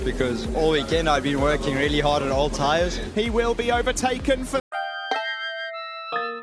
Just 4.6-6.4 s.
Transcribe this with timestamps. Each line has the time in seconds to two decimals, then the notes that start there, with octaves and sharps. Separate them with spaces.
4.72 D#5 F5 G5 G6
5.11 E5 G5 A5 A#6 C7
5.73 E6
6.12 A#3 D#6 A6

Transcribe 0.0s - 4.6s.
because all weekend I've been working really hard on all tires. He will be overtaken for